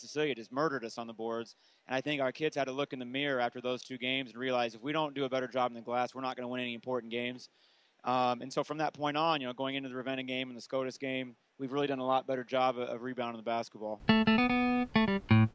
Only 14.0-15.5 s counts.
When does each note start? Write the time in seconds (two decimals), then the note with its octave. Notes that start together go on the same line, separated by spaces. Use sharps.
14.09 A3
14.27 A3
14.38 B3
14.50 B3
14.96 A3
15.08 G3
15.31 A2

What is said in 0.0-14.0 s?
Cecilia just murdered us on the boards. And I think our kids had to look in the mirror after those two games and realize if we don't do a better job in the glass, we're not going to win any important games. Um, and so from that point on, you know, going into the Ravenna game and the SCOTUS game, we've really done a lot better job of, rebounding the basketball.